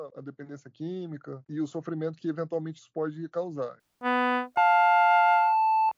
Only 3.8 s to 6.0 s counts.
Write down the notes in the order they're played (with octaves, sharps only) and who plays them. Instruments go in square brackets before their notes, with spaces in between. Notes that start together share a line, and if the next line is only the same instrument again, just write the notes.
[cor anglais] B3
[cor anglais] F5 [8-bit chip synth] A5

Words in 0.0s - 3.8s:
à dependência química e o sofrimento que eventualmente isso pode causar.